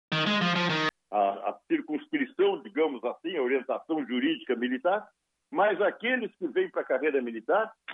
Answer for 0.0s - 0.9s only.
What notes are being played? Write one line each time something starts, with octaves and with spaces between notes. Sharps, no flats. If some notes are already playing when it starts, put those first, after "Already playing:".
D#3
G#3
F3
F3
D#3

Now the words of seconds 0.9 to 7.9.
a, a circunscrição, digamos assim, a orientação jurídica militar. Mas aqueles que vêm para a carreira militar,